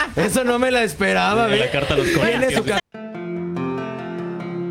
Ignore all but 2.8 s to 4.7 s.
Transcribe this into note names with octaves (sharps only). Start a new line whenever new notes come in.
A3
F3
F2
C3
A3
F3
C#2
F3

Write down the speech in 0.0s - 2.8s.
eso no me la esperaba. La carta a los Viene su Corintios.